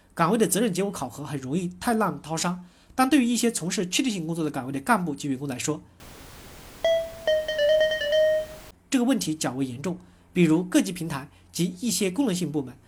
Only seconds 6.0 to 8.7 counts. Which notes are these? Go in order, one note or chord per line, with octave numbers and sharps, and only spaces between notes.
E5
D#5
D#5
D5
D#5
D#5
D#5
D5
D#5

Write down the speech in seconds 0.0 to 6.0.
岗位的责任结果考核很容易太浪淘沙，但对于一些从事确定性工作的岗位的干部及员工来说，